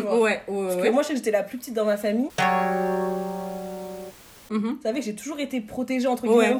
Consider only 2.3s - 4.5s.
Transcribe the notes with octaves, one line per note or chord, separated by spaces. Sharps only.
F#3 G3 C#5